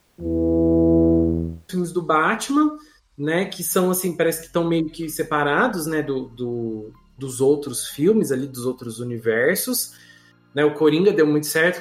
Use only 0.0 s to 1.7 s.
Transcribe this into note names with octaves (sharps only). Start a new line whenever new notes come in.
E2 E3